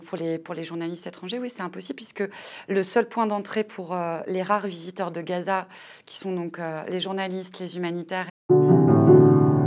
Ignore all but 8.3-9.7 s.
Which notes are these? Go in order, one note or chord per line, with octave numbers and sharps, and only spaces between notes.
B2 D3
C3 E3
A2 C3
B2 D3